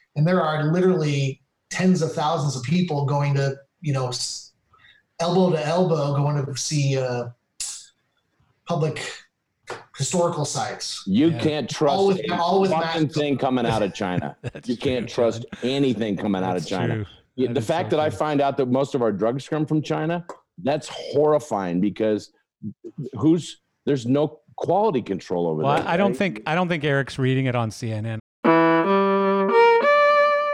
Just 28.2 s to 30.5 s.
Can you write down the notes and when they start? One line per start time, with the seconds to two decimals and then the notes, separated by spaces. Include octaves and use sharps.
28.44 E3
28.88 G3
29.52 A#4
29.84 D5